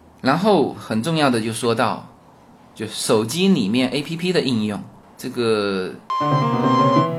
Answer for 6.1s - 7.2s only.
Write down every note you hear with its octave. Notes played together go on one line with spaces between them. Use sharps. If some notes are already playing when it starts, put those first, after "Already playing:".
Already playing: C6
D3 D4
C3 C4
A#3
B2 B3
C3 C4 C6
C#3 C#4
E3 E4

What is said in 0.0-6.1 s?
然后很重要的就说到，就手机里面 APP 的应用，这个